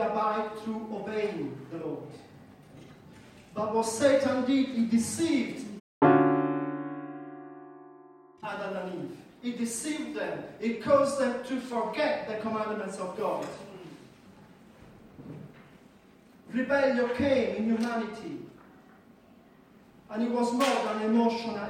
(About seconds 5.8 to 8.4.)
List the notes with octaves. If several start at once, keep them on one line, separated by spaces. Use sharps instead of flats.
D3 C#4 F4 F#4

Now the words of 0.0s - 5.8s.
abide through obeying the Lord. But what Satan did, he deceived